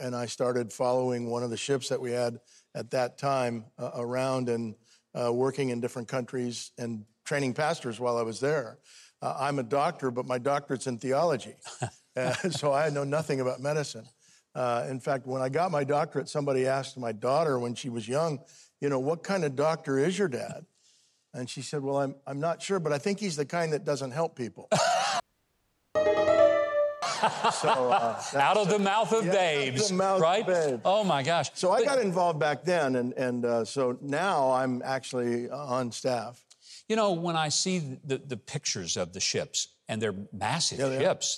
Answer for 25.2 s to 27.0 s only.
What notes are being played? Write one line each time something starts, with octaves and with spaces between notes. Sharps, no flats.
D#5
G#4
D#5
E5
D5